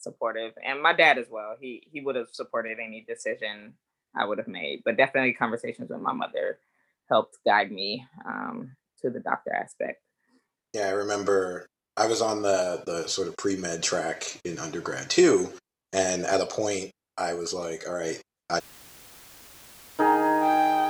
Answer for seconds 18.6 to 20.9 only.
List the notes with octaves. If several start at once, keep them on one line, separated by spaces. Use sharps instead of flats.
D#3 D#4 G#4
G5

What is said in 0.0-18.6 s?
supportive. And my dad as well. He he would have supported any decision I would have made, but definitely conversations with my mother helped guide me um, to the doctor aspect. Yeah, I remember I was on the the sort of pre med track in undergrad too, and at a point I was like, all right, I